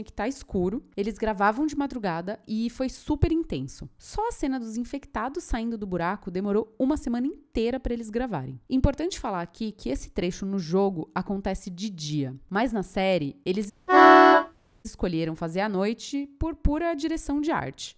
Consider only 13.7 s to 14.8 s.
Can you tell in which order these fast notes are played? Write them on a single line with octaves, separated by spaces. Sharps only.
F#4 D4 E4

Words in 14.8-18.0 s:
escolheram fazer à noite por pura direção de arte.